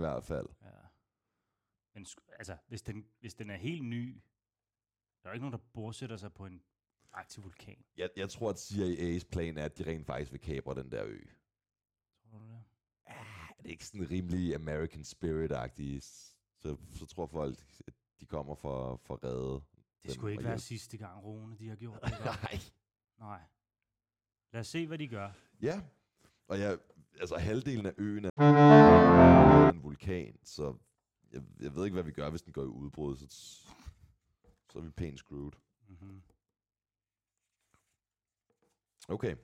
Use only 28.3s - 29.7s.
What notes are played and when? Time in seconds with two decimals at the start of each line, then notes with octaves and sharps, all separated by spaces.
28.39 D3
28.54 D3
28.70 A3
28.85 F2
29.01 F2
29.16 C3
29.32 D2
29.47 D3